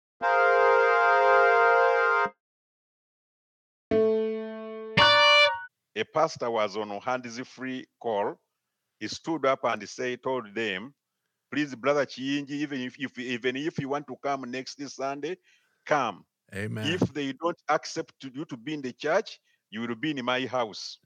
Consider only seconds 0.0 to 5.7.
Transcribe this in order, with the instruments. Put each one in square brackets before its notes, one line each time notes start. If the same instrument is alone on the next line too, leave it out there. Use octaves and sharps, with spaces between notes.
[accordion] G#4 A#4 C5 F5
[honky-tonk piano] A3
[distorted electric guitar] D5 [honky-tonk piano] A#5 C#6 F#6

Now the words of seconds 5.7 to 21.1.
a pastor was on a hands-free call. He stood up and said, told them, please, brother Kiyingi, even if, if even if you want to come next Sunday, come. Amen. If they don't accept you to be in the church, you will be in my house.